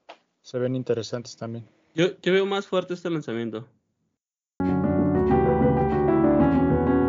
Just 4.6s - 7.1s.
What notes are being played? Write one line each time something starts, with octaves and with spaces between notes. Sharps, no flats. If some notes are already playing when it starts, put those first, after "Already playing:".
Already playing: F#2 C#4
D3
F#2 D4
D3
D2 F#4
C#3 E3 G4
D2 B4
C#3 E3 B4
D2 G4
D3 F#4
D2 E4
D3 D4
E2 C#4
B2 C#4
E2 B3
B2 C#4